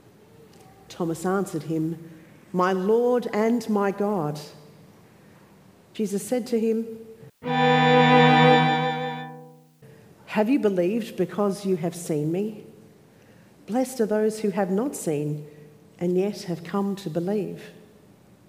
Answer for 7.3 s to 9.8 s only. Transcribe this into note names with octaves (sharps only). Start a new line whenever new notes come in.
D#3 B3 B4 G5 A6